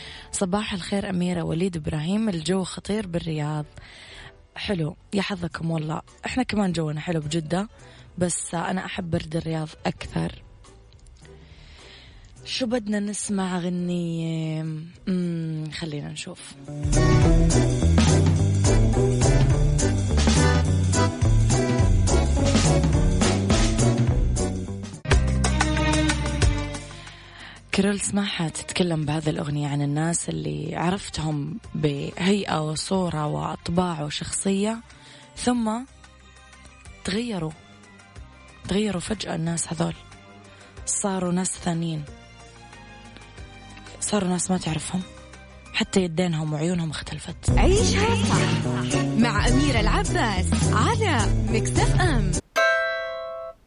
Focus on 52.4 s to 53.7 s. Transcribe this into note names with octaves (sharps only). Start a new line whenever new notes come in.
C5 C#5 E5